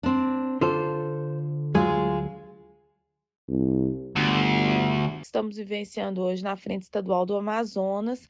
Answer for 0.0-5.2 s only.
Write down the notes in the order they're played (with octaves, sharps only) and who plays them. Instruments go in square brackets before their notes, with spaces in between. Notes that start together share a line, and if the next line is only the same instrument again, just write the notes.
[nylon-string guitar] C4 D4
[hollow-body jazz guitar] D3 F4 A4 [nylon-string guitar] C5
[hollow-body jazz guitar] D2 F#3 G#4 [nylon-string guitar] G#3 F4
[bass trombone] C2
[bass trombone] G1 [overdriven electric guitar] D2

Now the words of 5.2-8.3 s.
estamos vivenciando hoje na Frente Estadual do Amazonas,